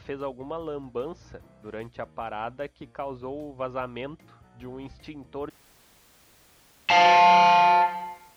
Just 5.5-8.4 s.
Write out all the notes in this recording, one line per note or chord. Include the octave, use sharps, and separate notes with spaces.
F5 A5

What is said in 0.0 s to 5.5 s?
fez alguma lambança durante a parada que causou o vazamento de um extintor